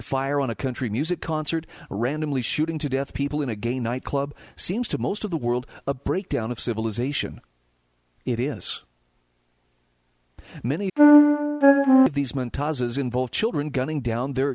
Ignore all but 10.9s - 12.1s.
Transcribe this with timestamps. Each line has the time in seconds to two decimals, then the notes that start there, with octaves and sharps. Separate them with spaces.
10.99 D4
11.62 C#4
11.87 C4